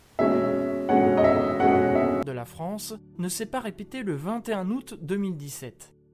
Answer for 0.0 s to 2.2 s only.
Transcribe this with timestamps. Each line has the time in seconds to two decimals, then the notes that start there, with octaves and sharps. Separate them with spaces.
0.19 B2 G#3 C#4 E5
0.89 B2 G#3 C#4 F#5
1.17 D#5
1.24 E5
1.60 B2 G#3 C#4 F#5
1.95 E5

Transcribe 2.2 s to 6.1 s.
de la France, ne s'est pas répétée le 21 août 2017